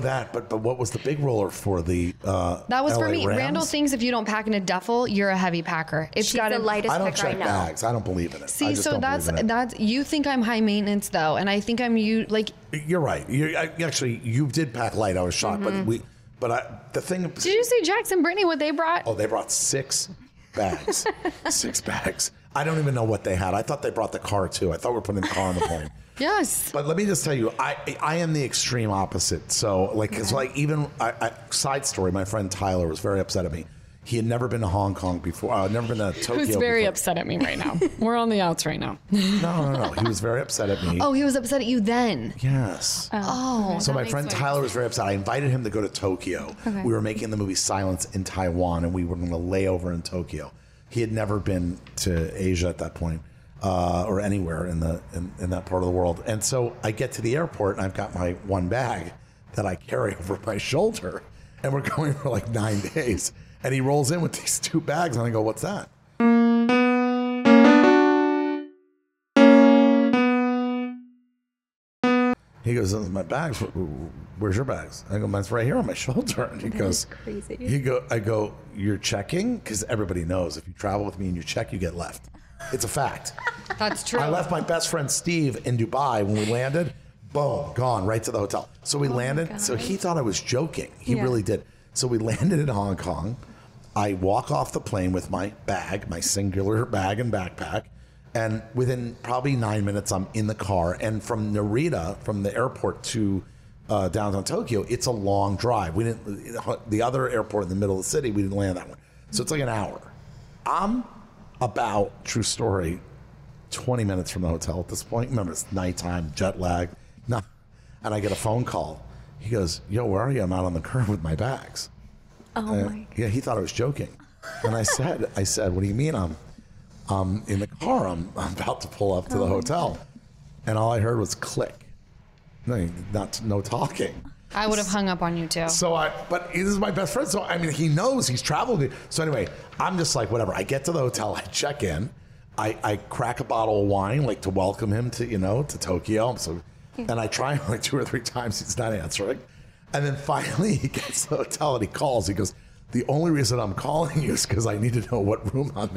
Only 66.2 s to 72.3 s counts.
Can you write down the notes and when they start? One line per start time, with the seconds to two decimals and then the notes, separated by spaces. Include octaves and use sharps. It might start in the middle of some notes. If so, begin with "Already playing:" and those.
Already playing: A#3
66.69 B3
67.45 A#3 C#4
67.64 B3 D4
67.83 D4 F#4
69.36 A#3 C#4
70.13 B3
72.03 B3